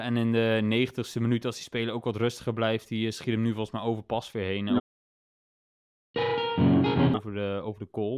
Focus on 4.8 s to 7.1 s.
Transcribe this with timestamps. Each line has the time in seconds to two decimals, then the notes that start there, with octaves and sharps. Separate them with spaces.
6.16 A#4 B4 G#5
6.38 A#4
6.58 F#2 A#2 C#3
6.84 G#4 A#4
6.96 E2 C3 C#4